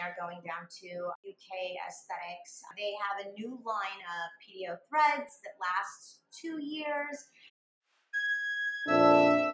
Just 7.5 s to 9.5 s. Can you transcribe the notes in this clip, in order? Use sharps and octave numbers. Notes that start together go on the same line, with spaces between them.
G#6
F2 A#2 D4 E5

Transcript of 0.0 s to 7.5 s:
are going down to UK Aesthetics. They have a new line of PDO threads that lasts two years,